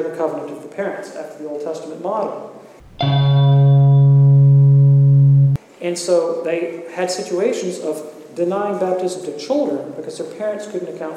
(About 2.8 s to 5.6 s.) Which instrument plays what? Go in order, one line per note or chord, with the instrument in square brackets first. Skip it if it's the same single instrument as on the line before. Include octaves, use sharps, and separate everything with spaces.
[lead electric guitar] C#3 F5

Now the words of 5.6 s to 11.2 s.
And so they had situations of denying baptism to children because their parents couldn't account